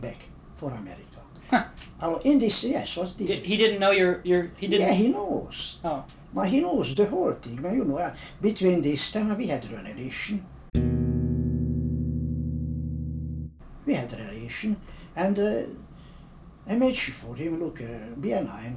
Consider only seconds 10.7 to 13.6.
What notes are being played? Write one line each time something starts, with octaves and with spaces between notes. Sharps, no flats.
D#2 B2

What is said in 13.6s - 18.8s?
we had relation, and uh, I made sure for him. Look, uh, Vienna. I'm